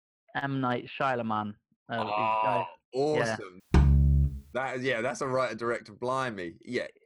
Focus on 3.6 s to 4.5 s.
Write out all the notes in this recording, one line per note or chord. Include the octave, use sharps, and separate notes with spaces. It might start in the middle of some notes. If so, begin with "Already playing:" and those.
C#2